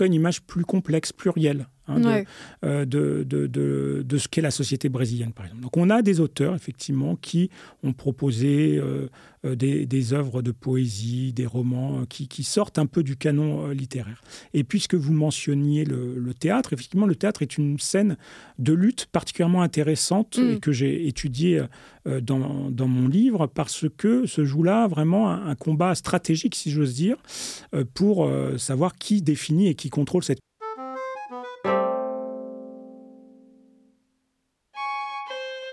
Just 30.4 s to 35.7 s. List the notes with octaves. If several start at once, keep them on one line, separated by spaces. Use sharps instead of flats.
A4
C4
C5
G#5
B3
B4
G3 A3 C4 G4
G#5 C#6
C5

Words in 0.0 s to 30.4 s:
cas une image plus complexe, plurielle. Hein, euh, de, de, de, de, ce qu'est la société brésilienne, par exemple. Donc on a des auteurs, effectivement, qui ont proposé des, des, œuvres de poésie, des romans qui, qui, sortent un peu du canon littéraire. Et puisque vous mentionniez le, le, théâtre, effectivement, le théâtre est une scène de lutte particulièrement intéressante mm. et que j'ai étudiée dans, dans, mon livre parce que se joue là vraiment un, un combat stratégique, si j'ose dire, pour savoir qui définit et qui contrôle cette